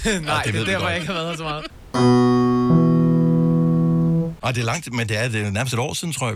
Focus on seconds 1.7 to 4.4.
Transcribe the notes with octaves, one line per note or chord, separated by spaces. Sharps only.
B2
E3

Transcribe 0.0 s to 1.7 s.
Nej, det, ved er godt. jeg ikke har været her så meget.